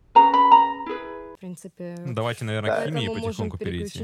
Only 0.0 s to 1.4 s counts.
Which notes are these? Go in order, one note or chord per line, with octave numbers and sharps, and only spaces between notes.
C#4 G#4 B4 A#5
B5
A#5
E4 G#4 B4